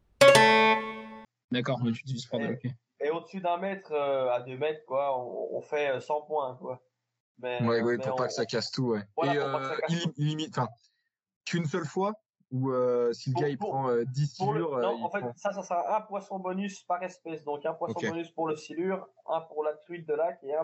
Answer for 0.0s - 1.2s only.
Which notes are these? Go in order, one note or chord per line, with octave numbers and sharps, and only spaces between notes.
C#4
C#5
A3